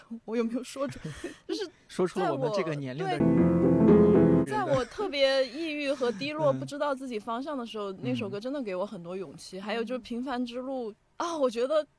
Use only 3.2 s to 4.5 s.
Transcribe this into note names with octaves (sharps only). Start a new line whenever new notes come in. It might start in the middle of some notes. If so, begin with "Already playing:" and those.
Already playing: F2 C3 E3 A3
F2
C3 E3
A3
F2 G#3
C3 E3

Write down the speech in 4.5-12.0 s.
对，在我特别抑郁和低落、不知道自己方向的时候，那首歌真的给我很多勇气。还有就是《平凡之路》啊，我觉得。